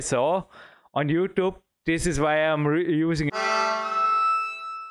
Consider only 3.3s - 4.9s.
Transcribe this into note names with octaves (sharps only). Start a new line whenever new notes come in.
G3 A3
E6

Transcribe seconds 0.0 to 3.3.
saw on YouTube this is why I'm using